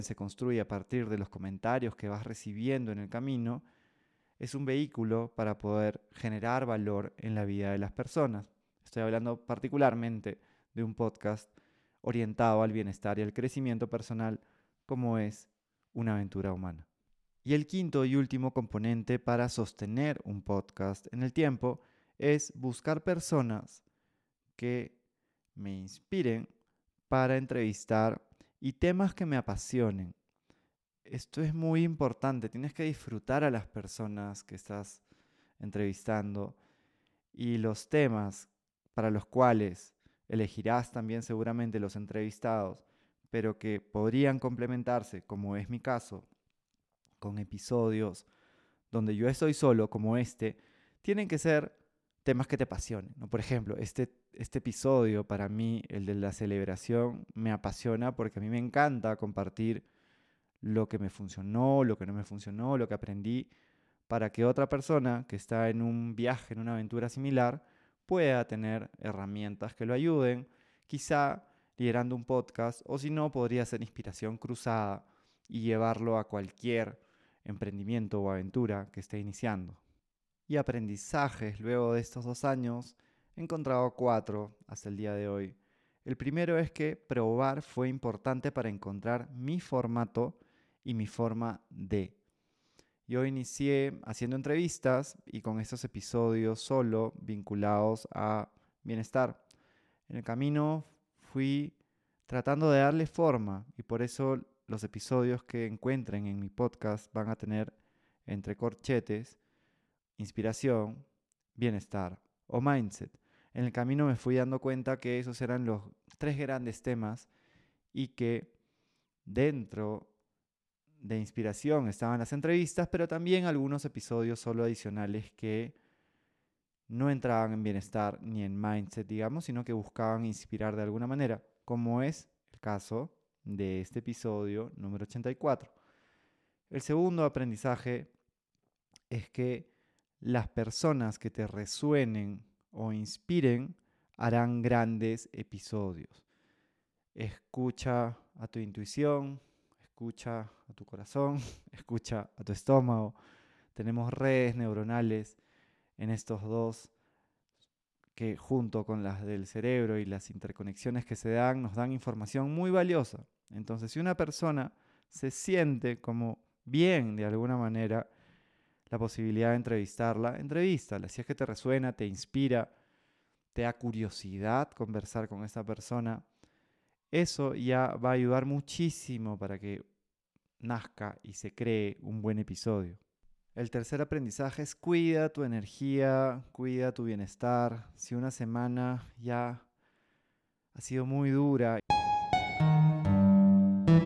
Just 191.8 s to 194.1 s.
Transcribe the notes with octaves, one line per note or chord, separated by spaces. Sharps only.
G#5
F#5
D#3
G2
E3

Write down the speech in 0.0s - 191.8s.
se construye a partir de los comentarios que vas recibiendo en el camino, es un vehículo para poder generar valor en la vida de las personas. Estoy hablando particularmente de un podcast orientado al bienestar y al crecimiento personal como es una aventura humana. Y el quinto y último componente para sostener un podcast en el tiempo es buscar personas que me inspiren para entrevistar y temas que me apasionen. Esto es muy importante, tienes que disfrutar a las personas que estás entrevistando y los temas para los cuales elegirás también seguramente los entrevistados, pero que podrían complementarse, como es mi caso, con episodios donde yo estoy solo, como este, tienen que ser temas que te apasionen. Por ejemplo, este, este episodio para mí, el de la celebración, me apasiona porque a mí me encanta compartir lo que me funcionó, lo que no me funcionó, lo que aprendí, para que otra persona que está en un viaje, en una aventura similar, pueda tener herramientas que lo ayuden, quizá liderando un podcast, o si no, podría ser inspiración cruzada y llevarlo a cualquier emprendimiento o aventura que esté iniciando. Y aprendizajes luego de estos dos años, he encontrado cuatro hasta el día de hoy. El primero es que probar fue importante para encontrar mi formato y mi forma de yo inicié haciendo entrevistas y con estos episodios solo vinculados a bienestar. En el camino fui tratando de darle forma y por eso los episodios que encuentren en mi podcast van a tener entre corchetes inspiración, bienestar o mindset. En el camino me fui dando cuenta que esos eran los tres grandes temas y que dentro de inspiración estaban las entrevistas, pero también algunos episodios solo adicionales que no entraban en bienestar ni en mindset, digamos, sino que buscaban inspirar de alguna manera, como es el caso de este episodio número 84. El segundo aprendizaje es que las personas que te resuenen o inspiren harán grandes episodios. Escucha a tu intuición, escucha a tu corazón, escucha a tu estómago. Tenemos redes neuronales en estos dos que junto con las del cerebro y las interconexiones que se dan nos dan información muy valiosa. Entonces, si una persona se siente como bien de alguna manera, la posibilidad de entrevistarla, entrevístala. Si es que te resuena, te inspira, te da curiosidad conversar con esa persona, eso ya va a ayudar muchísimo para que nazca y se cree un buen episodio. El tercer aprendizaje es cuida tu energía, cuida tu bienestar. Si una semana ya ha sido muy dura